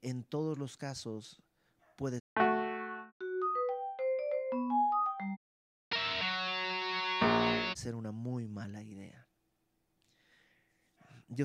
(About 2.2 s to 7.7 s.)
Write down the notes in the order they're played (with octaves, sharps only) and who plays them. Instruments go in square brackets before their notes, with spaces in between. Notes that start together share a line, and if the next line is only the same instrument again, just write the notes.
[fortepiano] A3 F#4
[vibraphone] F#4
D#6
B4
G5
C5
D5
C5
B3
G#5
D#6
G5
G3
[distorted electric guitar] A#4 E5
F#3
[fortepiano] A#1